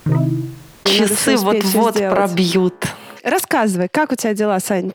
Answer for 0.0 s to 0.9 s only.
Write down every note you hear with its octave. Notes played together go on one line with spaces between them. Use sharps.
C3 D#3 D#4 E4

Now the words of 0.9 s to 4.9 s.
Часы вот-вот сделать». пробьют. Рассказывай, как у тебя дела, Сань?